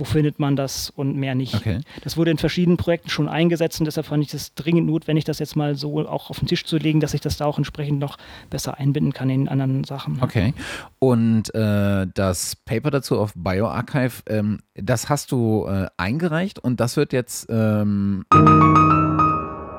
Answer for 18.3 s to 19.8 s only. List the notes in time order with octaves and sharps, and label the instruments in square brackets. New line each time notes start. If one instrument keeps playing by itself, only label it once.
[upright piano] F#2 D#3 A3 [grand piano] D#6
[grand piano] D#6
C#6
D#6
E6
D#6